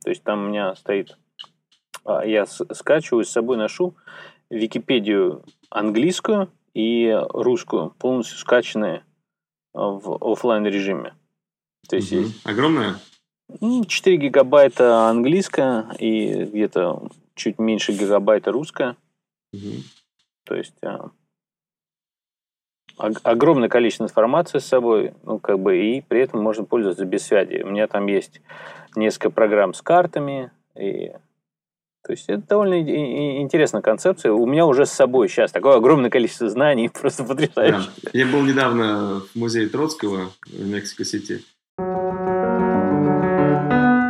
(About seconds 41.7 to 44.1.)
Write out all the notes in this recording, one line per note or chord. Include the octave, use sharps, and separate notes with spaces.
F#3
F#3
F#3
F#3
A#3
F#3
G2
D3
F#3
F#3
D3
D3
B3